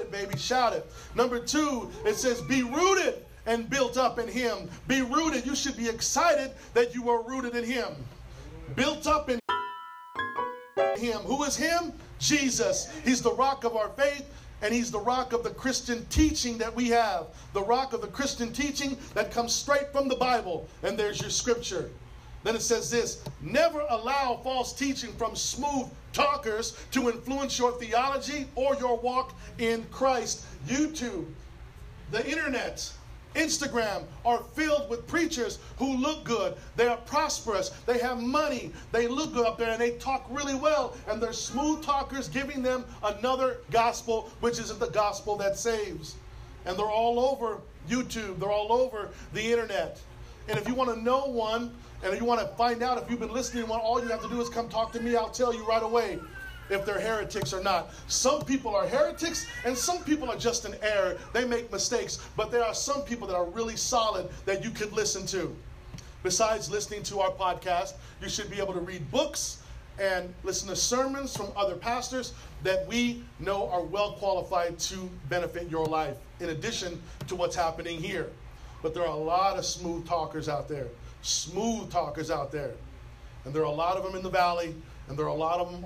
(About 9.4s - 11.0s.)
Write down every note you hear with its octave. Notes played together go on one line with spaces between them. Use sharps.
B5 E6 F6 A6 G7
C6 G#6
B4 B5 C#6
G4 C#5 E5 G5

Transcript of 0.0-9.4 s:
it, baby, shout it. Number two, it says, be rooted and built up in Him. Be rooted. You should be excited that you are rooted in Him. Built up in